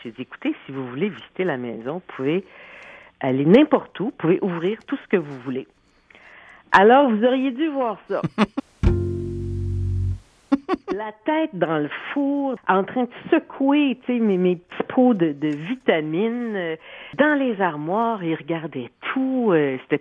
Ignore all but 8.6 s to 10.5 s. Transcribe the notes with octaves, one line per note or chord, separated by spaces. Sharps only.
F#1 F4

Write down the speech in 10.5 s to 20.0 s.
la tête dans le four, en train de secouer, tu sais, mes, mes petits pots de, de vitamines euh, dans les armoires. Ils regardaient tout. euh, C'était